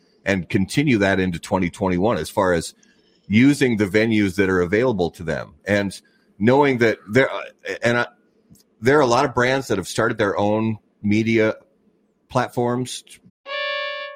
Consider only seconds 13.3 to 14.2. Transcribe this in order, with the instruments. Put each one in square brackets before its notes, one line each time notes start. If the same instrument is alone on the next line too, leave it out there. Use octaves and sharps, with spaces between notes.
[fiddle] C#5 D5